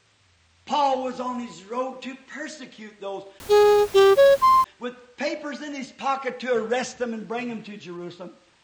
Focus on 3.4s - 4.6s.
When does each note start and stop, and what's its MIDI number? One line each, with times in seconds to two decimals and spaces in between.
3.49 3.82 68
3.94 4.13 67
4.17 4.34 73
4.42 4.61 84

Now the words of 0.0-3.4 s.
Paul was on his road to persecute those